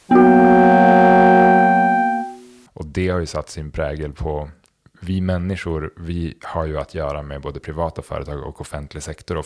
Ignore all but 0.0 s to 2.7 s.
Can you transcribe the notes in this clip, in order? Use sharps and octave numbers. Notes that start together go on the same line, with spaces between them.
F#3 A#3 B3 F#4 G5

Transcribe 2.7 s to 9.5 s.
Och det har ju satt sin prägel på vi människor, vi har ju att göra med både privata företag och offentlig sektor och